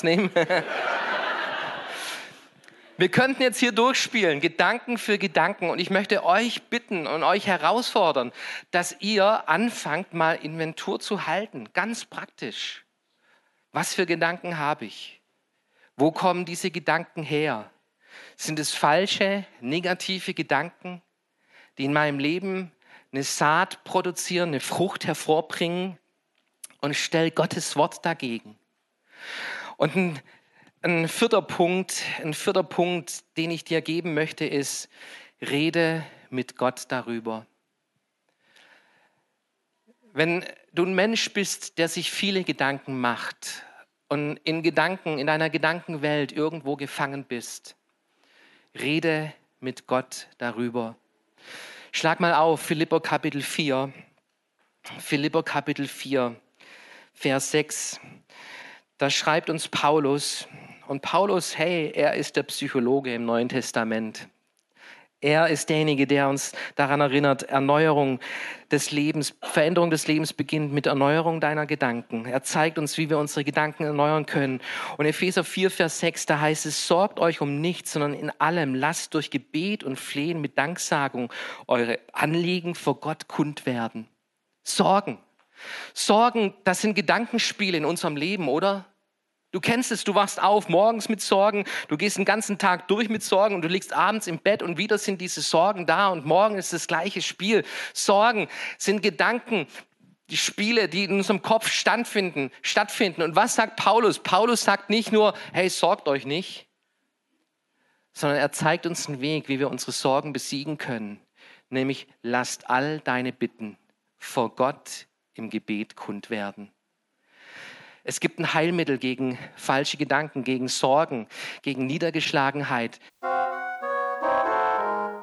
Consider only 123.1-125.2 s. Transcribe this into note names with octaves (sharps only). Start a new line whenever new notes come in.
C4 F#4 F5
F#5
B3 C#5
C4 D#4 E4 C#5
E4 F#4 A4 C5
G#3 A#4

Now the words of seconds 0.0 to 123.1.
nehmen? Wir könnten jetzt hier durchspielen, Gedanken für Gedanken. Und ich möchte euch bitten und euch herausfordern, dass ihr anfangt, mal Inventur zu halten. Ganz praktisch. Was für Gedanken habe ich? Wo kommen diese Gedanken her? Sind es falsche, negative Gedanken, die in meinem Leben eine Saat produzieren, eine Frucht hervorbringen? Und stell Gottes Wort dagegen. Und ein, ein vierter Punkt, ein vierter Punkt, den ich dir geben möchte, ist, rede mit Gott darüber. Wenn du ein Mensch bist, der sich viele Gedanken macht und in Gedanken, in deiner Gedankenwelt irgendwo gefangen bist, rede mit Gott darüber. Schlag mal auf, Philipper Kapitel 4. Philipper Kapitel 4, Vers 6. Da schreibt uns Paulus, und Paulus, hey, er ist der Psychologe im Neuen Testament. Er ist derjenige, der uns daran erinnert, Erneuerung des Lebens, Veränderung des Lebens beginnt mit Erneuerung deiner Gedanken. Er zeigt uns, wie wir unsere Gedanken erneuern können. Und Epheser 4, Vers 6, da heißt es, sorgt euch um nichts, sondern in allem lasst durch Gebet und Flehen mit Danksagung eure Anliegen vor Gott kund werden. Sorgen. Sorgen, das sind Gedankenspiele in unserem Leben, oder? Du kennst es, du wachst auf morgens mit Sorgen, du gehst den ganzen Tag durch mit Sorgen und du liegst abends im Bett und wieder sind diese Sorgen da und morgen ist das gleiche Spiel. Sorgen sind Gedanken, die Spiele, die in unserem Kopf stattfinden, stattfinden. Und was sagt Paulus? Paulus sagt nicht nur, hey, sorgt euch nicht, sondern er zeigt uns einen Weg, wie wir unsere Sorgen besiegen können. Nämlich, lasst all deine Bitten vor Gott im Gebet kund werden. Es gibt ein Heilmittel gegen falsche Gedanken, gegen Sorgen, gegen Niedergeschlagenheit,